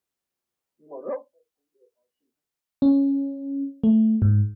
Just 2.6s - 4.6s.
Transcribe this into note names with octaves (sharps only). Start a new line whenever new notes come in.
C#4
A3
G#2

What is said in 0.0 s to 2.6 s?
Nhưng mà rốt